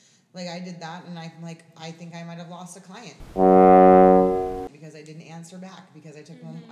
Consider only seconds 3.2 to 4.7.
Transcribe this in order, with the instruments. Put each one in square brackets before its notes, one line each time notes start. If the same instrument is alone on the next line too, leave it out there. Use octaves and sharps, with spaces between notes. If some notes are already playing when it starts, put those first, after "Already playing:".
[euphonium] F#2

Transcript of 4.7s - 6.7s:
because I didn't answer back because I took mm-hmm.